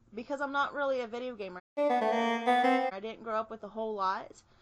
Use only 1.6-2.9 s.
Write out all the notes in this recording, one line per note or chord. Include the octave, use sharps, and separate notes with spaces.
D4
B3
A3
A#3
B3
C4